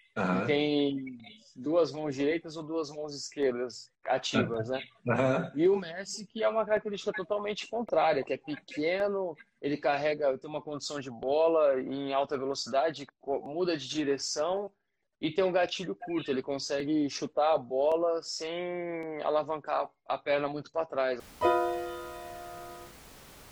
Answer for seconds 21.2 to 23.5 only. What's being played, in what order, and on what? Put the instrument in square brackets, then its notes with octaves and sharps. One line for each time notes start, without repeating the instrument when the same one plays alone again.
[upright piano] F4 B4 D#5 B5